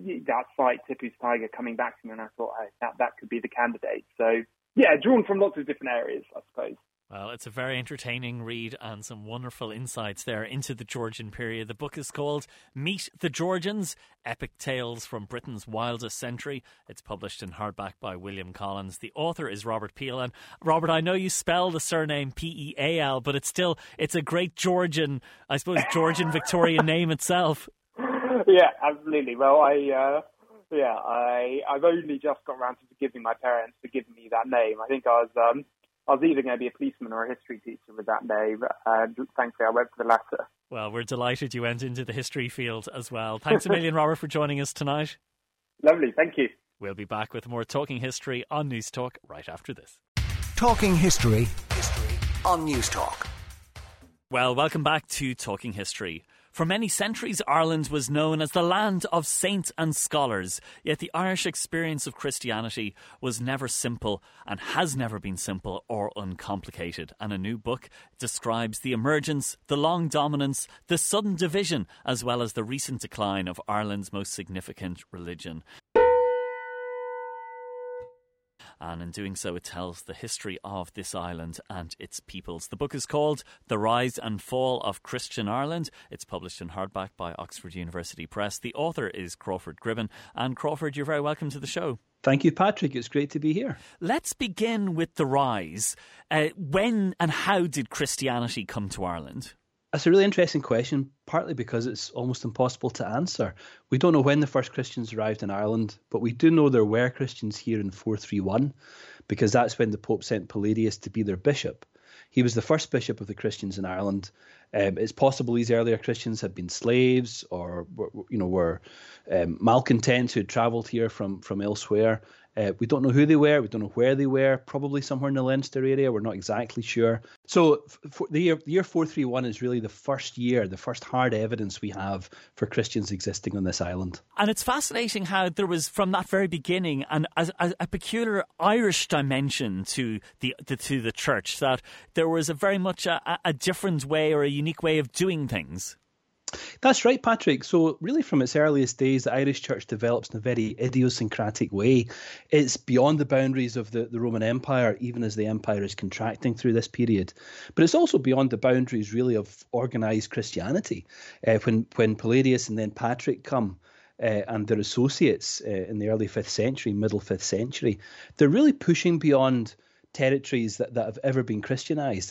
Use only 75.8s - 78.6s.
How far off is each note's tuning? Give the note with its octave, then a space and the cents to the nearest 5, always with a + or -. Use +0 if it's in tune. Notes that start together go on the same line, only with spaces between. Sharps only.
B4 +0 A#5 -45